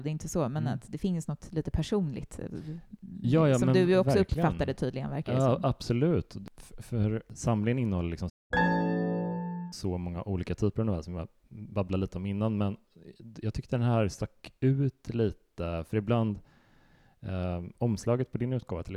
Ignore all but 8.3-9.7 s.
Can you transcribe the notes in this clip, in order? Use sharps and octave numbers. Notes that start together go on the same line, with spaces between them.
A1 F3 B3 A5 G#6